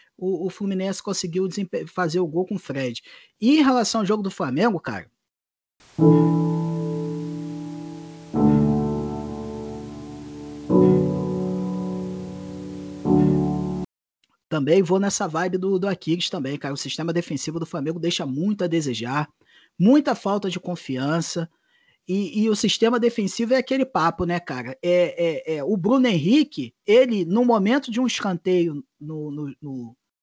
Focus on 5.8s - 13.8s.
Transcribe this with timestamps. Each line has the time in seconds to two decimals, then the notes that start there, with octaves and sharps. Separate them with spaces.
5.98 E3 D4 A4
8.33 D2 D3 A3
10.69 F#2 D3 F#3 B3
13.05 D2 D3 F#3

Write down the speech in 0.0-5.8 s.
o, o Fluminense conseguiu fazer o gol com o Fred. E em relação ao jogo do Flamengo, cara,